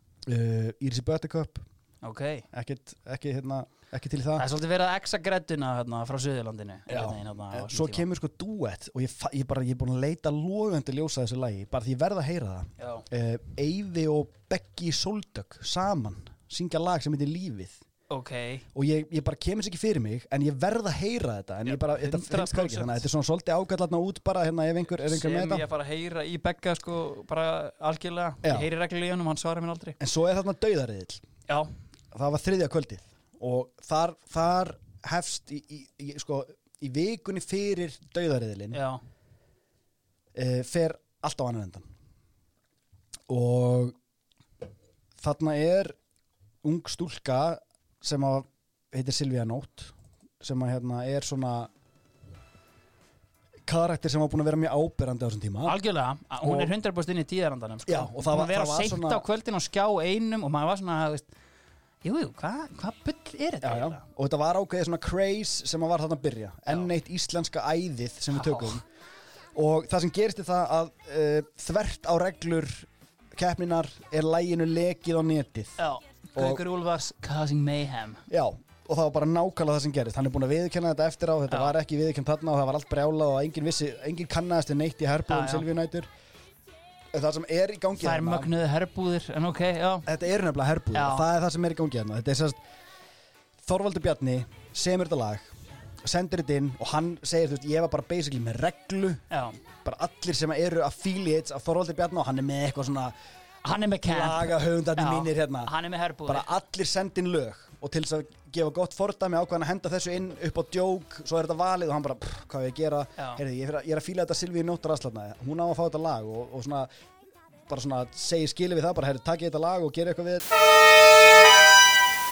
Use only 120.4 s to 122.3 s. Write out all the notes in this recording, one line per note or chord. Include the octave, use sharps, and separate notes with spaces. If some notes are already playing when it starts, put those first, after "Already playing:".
A4 D#5
G5 B5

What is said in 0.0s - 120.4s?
uh, Írisi Buttercup, Ok, ekkit, ekki, hérna, ekki til það. Það er svolítið verið að exa gredduna hérna, frá Suðurlandinu hérna, Eh, svo tíma. kemur sko duett og ég, ég, bara, ég er búin að leita logandi ljósa þessu lagi, bara því ég verð að heyra það. Uh, Eyvi og Beggi Soldök saman, syngja lag sem heitir Lífið. Ok. Og ég, ég bara kemur sér ekki fyrir mig en ég verð að heyra þetta en ég bara, þetta 100%. finnst hvergi þannig að þetta er svona svolítið ágætlatna út bara hérna ef einhver er einhver sem með ég þetta að fara að heyra í Begga sko bara algjörlega, Já. ég heyri honum, hann svarar mér aldrei. En svo er þarna dauðariðil Já, það var þriðja kvöldið. Og þar, þar hefst í, í, í, sko, í vikunni fyrir dauðariðilin uh, fer allt á annan endan. Og þarna er ung stúlka sem að heitir Silvía Nótt sem að hérna er svona karakter sem var búin að vera mjög áberandi á þessum tíma. Algjörlega, hún Og- er 100% inn í tíðarandanum sko. Já, og það var- að vera það var seint svona- á kvöldin og skjá einum og maður var svona, þú veist Jú, jú, hvað hva bull er þetta? já, já. og þetta var ákveðið svona craze sem var þarna að byrja. Enn eitt íslenska æðið sem við tökum. Og það sem gerist er það að uh, þvert á reglur keppninar er læginu lekið á netið. Já, Gaukur Úlfars Causing Mayhem. Já, og það var bara nákvæmlega það sem gerist. Hann er búin að viðurkenna þetta eftir á. Þetta Já. var ekki viðurkennt þarna og það var allt brjálað og enginn vissi, enginn kannaðist við neitt í herbúðum. Silvíunætur Það sem er í gangi Það er þarna- mögnuðu herbúðir, en ok, já. Þetta er nefnilega herbúð Já. það er það sem er í gangi þarna Þetta er sérst Þorvaldur Bjarni semur þetta lag sendir þetta inn og hann segir þú veist ég var bara basically með reglu. Já, bara allir sem eru affiliates af Þorvaldur Bjarni og hann er með eitthvað svona hann er með camp. laga höfundarnir Já, mínir hérna. Hann er með herbúðir. Bara allir sendin lög og til þess að gefa gott fordæmi ákvæðan að henda þessu inn upp á djók svo er þetta valið og hann bara, pff, hvað á ég að gera. Heyrði, ég, er að, ég er að fíla þetta Silvíu Nóttur Aslatna hún á að fá þetta lag og, og svona bara svona segir skilið við það bara, herri, takk þetta lag og gera eitthvað við